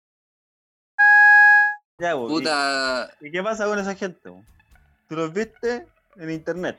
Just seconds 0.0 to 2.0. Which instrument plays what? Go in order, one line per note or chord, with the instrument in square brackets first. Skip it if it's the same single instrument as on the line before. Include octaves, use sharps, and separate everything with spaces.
[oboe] G#5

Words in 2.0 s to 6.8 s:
Ya, bo, Puta, ¿Y, y qué pasa con esa gente? ¿Tú los viste en internet?